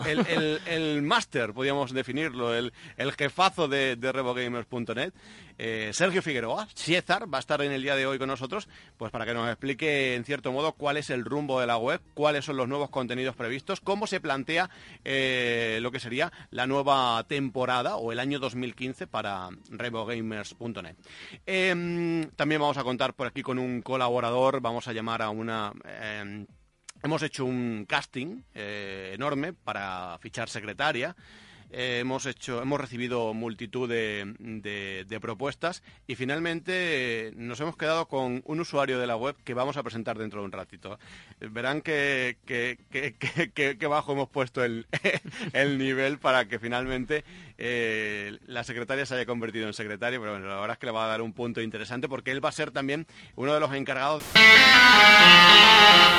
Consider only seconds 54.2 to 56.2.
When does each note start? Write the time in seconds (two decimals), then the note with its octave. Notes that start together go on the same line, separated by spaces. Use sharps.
54.36 A3
54.55 C4
54.74 B3
54.93 G#3
55.20 F3
55.49 G#3
55.63 A3
55.77 G#3
55.91 F3